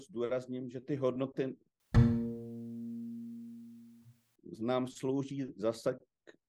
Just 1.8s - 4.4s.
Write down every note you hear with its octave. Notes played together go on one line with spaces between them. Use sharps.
A#2 A#3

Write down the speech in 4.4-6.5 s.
nám slouží zase k,